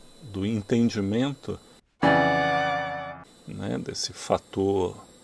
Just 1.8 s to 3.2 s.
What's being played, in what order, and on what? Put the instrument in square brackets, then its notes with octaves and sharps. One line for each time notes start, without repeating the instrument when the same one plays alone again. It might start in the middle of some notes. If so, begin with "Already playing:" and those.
[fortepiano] F2 C#3 E3 [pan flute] D5 [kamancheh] F#5 D6